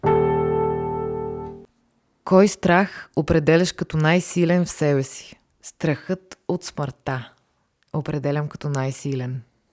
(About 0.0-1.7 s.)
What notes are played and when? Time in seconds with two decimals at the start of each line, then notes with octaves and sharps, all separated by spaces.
0.03 D#1 A4